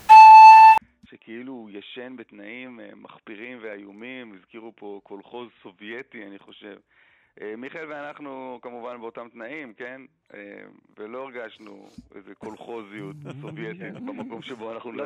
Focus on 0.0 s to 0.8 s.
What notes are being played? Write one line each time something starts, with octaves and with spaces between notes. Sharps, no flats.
A5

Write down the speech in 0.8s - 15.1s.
שכאילו הוא ישן בתנאים אה, מחפירים ואיומים, הזכירו פה קולחוז סובייטי, אני חושב. אה, מיכאל ואנחנו כמובן באותם תנאים, כן? אה, ולא הרגשנו איזה קולחוזיות סובייטית במקום שבו אנחנו לא.